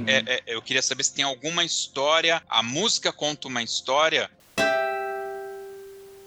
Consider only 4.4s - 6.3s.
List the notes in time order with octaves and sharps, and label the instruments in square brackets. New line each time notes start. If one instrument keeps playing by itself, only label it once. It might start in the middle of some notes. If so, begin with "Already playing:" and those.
[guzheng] G4 E5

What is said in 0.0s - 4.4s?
é, é, eu queria saber se tem alguma história, a música conta uma história história,